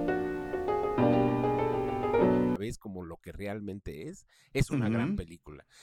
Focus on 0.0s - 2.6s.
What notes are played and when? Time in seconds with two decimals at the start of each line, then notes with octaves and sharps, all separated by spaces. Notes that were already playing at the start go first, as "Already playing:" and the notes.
Already playing: F3 A#3 D4
0.08 F#4
0.53 F#4
0.68 G#4
0.83 G#4
0.98 B2 G3 A#3 D4 G4
1.13 G4
1.28 G4
1.44 G#4
1.58 A4
1.73 G4
1.88 G4
2.03 G#4
2.13 A#4
2.18 B2 F#3 B3 D4 A4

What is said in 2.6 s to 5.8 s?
ves como lo que realmente es, es una gran película.